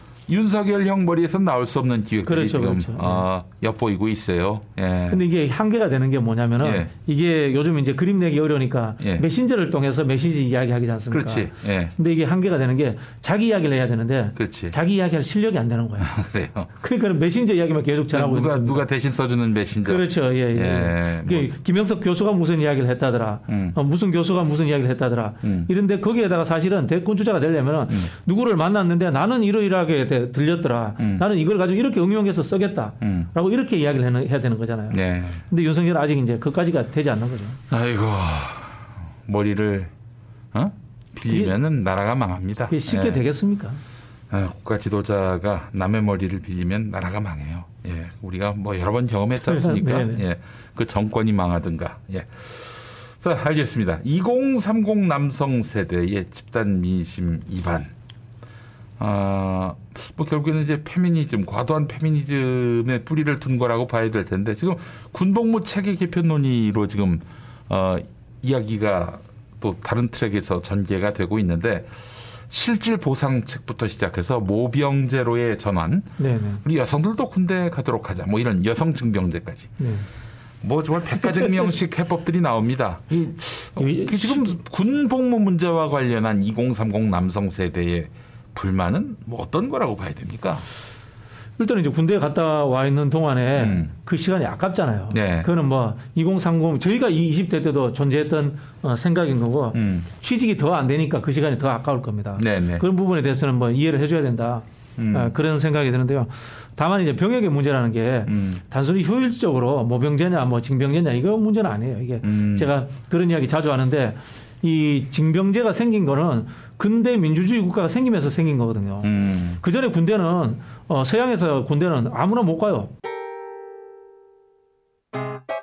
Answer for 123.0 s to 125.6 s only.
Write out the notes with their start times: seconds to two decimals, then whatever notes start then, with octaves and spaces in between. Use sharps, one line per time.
123.04 G4 A4 A#4
125.13 A2 C3 G#3 G#4
125.49 G4 C5 C#5 E5 G#5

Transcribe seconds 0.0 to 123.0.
윤석열 형 머리에서 나올 수 없는 기획들이 그렇죠, 지금 그렇죠. 어, 엿보이고 있어요. 예. 근데 이게 한계가 되는 게 뭐냐면은 예. 이게 요즘 이제 그림 내기 어려우니까 예. 메신저를 통해서 메시지 이야기 하지 않습니까? 그렇지. 예. 근데 이게 한계가 되는 게 자기 이야기를 해야 되는데 그렇지. 자기 이야기할 실력이 안 되는 거야. 그래요. 그러니까 메신저 이야기만 계속 전하고 누가 있는 누가 대신 써주는 메신저. 그렇죠. 예, 예. 예, 이게 김영석 교수가 무슨 이야기를 했다더라. 음. 어, 무슨 교수가 무슨 이야기를 했다더라. 음. 이런데 거기에다가 사실은 대권 주자가 되려면 누구를 만났는데 나는 이러이러하게 되- 들렸더라. 음. 나는 이걸 가지고 이렇게 응용해서 쓰겠다. 음. 라고 이렇게 이야기를 해야 되는 거잖아요. 네. 근데 윤석열 아직 이제 그까지가 되지 않는 거죠. 아이고 머리를 어? 빌리면은 나라가 망합니다. 그게 쉽게 예. 되겠습니까? 아, 국가 지도자가 남의 머리를 빌리면 나라가 망해요. 예, 우리가 뭐 여러 번 경험했지 않습니까? 네네. 예, 그 정권이 망하든가. 예. 자, 알겠습니다. 2030 남성 세대의 집단 민심 위반. 아, 뭐 결국에는 이제 페미니즘, 과도한 페미니즘의 뿌리를 둔 거라고 봐야 될 텐데 지금 군복무 체계 개편 논의로 지금 어, 이야기가 또 다른 트랙에서 전개가 되고 있는데 실질 보상책부터 시작해서 모병제로의 전환, 네네. 우리 여성들도 군대 가도록 하자, 뭐 이런 여성 증병제까지. 네. 뭐 정말 백가쟁명식 해법들이 나옵니다. 이, 어, 이- 그 지금 군 복무 문제와 관련한 2030 남성 세대의 불만은 뭐 어떤 거라고 봐야 됩니까? 일단은 이제 군대에 갔다 와 있는 동안에 음. 그 시간이 아깝잖아요. 네. 그거는 뭐 2030 저희가 이 20대 때도 존재했던 어, 생각인 거고 음. 취직이 더 안 되니까 그 시간이 더 아까울 겁니다. 네네. 그런 부분에 대해서는 뭐 이해를 해줘야 된다. 음. 아, 그런 생각이 드는데요. 다만 이제 병역의 문제라는 게 음. 단순히 효율적으로 모병제냐 뭐 징병제냐 이거 문제는 아니에요. 이게 음. 제가 그런 이야기 자주 하는데 이 징병제가 생긴 거는 근대 민주주의 국가가 생기면서 생긴 거거든요. 음. 그 전에 군대는 어, 서양에서 군대는 아무나 못 가요.